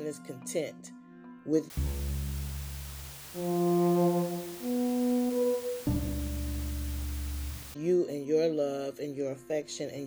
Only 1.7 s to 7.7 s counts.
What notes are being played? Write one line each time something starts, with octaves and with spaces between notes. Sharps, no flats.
C#2
F3
B3
B4
C#2 A#2 G3 D4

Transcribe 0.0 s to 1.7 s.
is content with